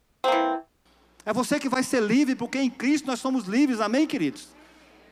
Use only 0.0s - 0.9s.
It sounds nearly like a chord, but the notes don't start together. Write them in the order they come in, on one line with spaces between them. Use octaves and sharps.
C4 A#3 E3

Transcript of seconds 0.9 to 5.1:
É você que vai ser livre, porque em Cristo nós somos livres, amém, queridos?